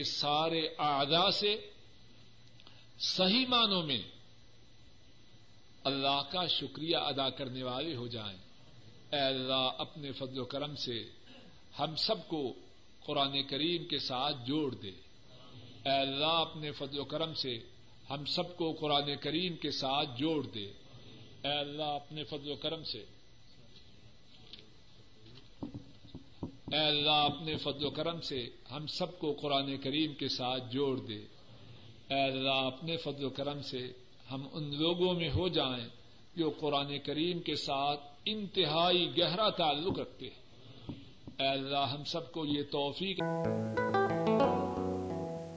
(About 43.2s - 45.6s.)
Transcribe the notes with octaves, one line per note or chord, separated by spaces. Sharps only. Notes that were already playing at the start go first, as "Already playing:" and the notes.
Already playing: E3 B4
A2
A2 B4
G4
E3
A3
C#4
F#2 B3
F#2
E3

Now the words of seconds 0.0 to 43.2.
سارے اعضاء سے صحیح معنوں میں اللہ کا شکریہ ادا کرنے والے ہو جائیں۔ اے اللہ، اپنے فضل و کرم سے ہم سب کو قرآن کریم کے ساتھ جوڑ دے۔ اے اللہ، اپنے فضل و کرم سے ہم سب کو قرآن کریم کے ساتھ جوڑ دے۔ اے اللہ، اپنے فضل و کرم سے۔ اے اللہ، اپنے فضل و کرم سے ہم سب کو قرآن کریم کے ساتھ جوڑ دے۔ اے اللہ، اپنے فضل و کرم سے ہم ان لوگوں میں ہو جائیں جو قرآن کریم کے ساتھ انتہائی گہرا تعلق رکھتے ہیں۔ اے اللہ، ہم سب کو یہ توفیق